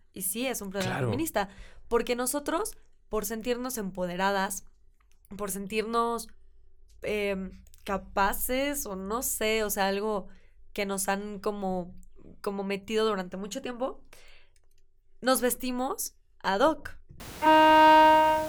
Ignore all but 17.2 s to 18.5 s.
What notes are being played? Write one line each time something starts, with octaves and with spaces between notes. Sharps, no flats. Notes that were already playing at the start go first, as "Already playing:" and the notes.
D#4